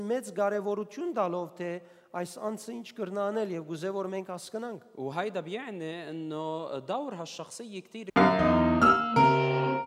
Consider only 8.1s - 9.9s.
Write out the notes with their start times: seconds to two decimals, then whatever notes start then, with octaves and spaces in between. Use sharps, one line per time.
8.16 F#2 F5
8.39 E2 D#4
8.82 A#3 E6 F6
9.16 C#3 C4 A#4